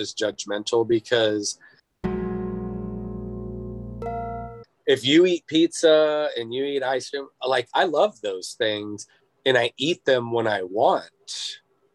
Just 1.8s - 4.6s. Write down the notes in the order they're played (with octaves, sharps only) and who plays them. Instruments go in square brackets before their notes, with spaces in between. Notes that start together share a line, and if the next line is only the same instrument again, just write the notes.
[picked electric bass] A#1 F#3 G#3 [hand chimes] F#4
[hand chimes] A#4 F5